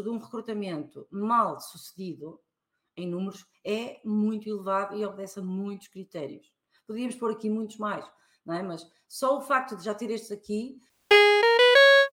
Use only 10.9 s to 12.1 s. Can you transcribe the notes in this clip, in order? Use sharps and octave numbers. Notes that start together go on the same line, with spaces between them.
G#4
A#4
B4
C#5